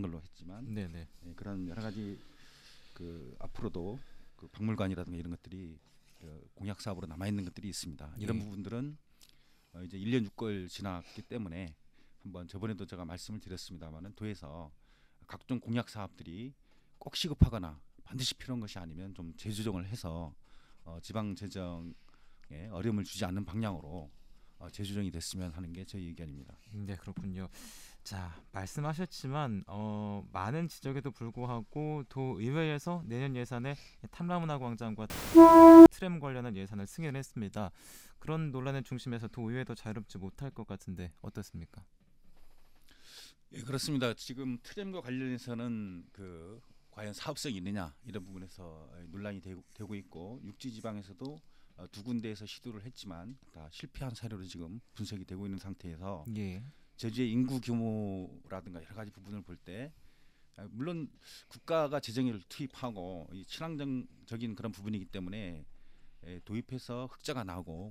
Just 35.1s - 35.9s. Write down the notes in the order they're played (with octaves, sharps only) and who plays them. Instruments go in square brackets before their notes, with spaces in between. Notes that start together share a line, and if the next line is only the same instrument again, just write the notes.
[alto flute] E4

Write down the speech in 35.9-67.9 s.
트램 관련한 예산을 승인했습니다. 그런 논란의 중심에서 도 의회도 자유롭지 못할 것 같은데 어떻습니까? 예, 그렇습니다. 지금 트램과 관련해서는 그 과연 사업성이 있느냐 이런 부분에서 논란이 되고, 되고 있고 육지 지방에서도 어, 두 군데에서 시도를 했지만 다 실패한 사례로 지금 분석이 되고 있는 상태에서 예. 제주의 인구 규모라든가 여러 가지 부분을 볼때 물론 국가가 재정을 투입하고 이 친환경적인 그런 부분이기 때문에 에, 도입해서 흑자가 나고